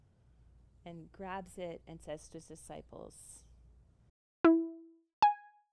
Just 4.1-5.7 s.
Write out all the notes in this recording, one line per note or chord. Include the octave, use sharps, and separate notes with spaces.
E4
G#5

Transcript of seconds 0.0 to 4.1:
and grabs it and says to his disciples,